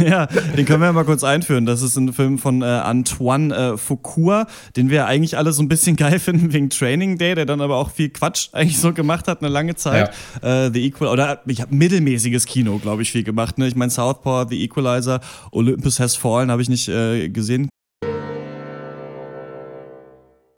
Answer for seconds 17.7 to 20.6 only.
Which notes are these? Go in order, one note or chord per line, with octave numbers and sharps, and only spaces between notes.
C2 D3 A3 B3 A#4